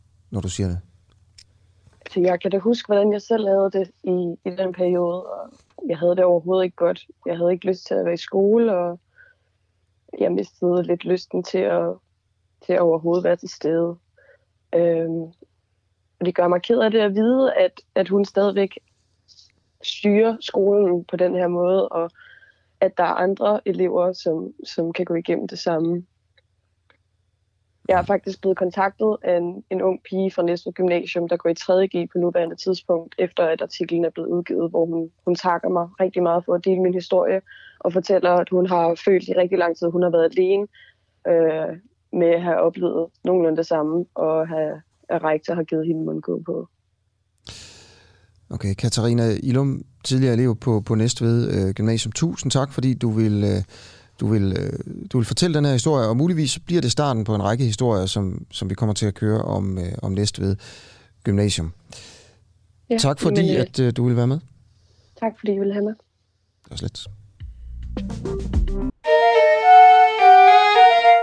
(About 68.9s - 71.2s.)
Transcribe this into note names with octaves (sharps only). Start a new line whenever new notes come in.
A#4 D#5
F5
A4 D#5
F#5
G4 F#5
G#4
A#4 F#5
F5
F5